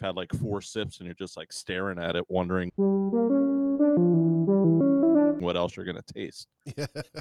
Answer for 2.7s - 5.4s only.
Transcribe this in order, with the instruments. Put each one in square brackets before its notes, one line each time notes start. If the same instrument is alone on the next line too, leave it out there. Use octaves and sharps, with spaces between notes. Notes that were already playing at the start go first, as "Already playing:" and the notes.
[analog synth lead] G3
A#3
C#4
D4
F3
E3
G3
E3
C#4
E4
D4